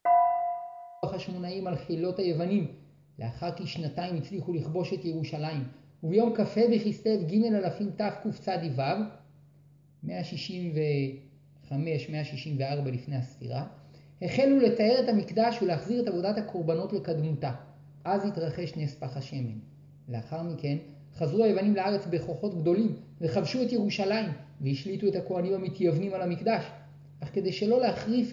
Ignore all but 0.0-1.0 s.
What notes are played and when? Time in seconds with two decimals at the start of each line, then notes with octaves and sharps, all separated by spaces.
0.05 F5 F#5 B5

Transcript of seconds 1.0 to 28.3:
החשמונאים על חילות היוונים. לאחר כשנתיים הצליחו לכבוש את ירושלים, וביום כ"ה בכסלו ג' אלפים תקצ"ו, 165-164 לפני הספירה, החלו לתאר את המקדש ולהחזיר את עבודת הקורבנות לקדמותה. אז התרחש נס פח השמן. לאחר מכן חזרו היוונים לארץ בכוחות גדולים וכבשו את ירושלים והשליטו את הכהנים המתייוונים על המקדש. אך כדי שלא להחריף